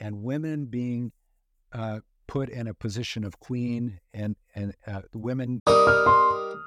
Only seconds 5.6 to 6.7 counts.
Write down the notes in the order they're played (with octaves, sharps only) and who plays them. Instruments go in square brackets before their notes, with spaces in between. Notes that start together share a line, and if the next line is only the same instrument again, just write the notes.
[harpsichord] G3 D#4 A#4 [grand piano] D#6
[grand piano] F6
C6